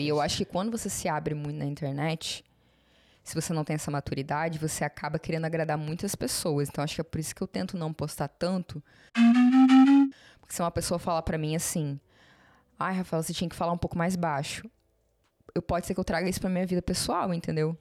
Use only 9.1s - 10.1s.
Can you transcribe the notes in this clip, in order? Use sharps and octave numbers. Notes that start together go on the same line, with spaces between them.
A#3
B3
C4
C4
C#4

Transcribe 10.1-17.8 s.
Porque se uma pessoa falar pra mim assim: Ai, Rafael, você tinha que falar um pouco mais baixo. Eu pode ser que eu traga isso pra minha vida pessoal, entendeu?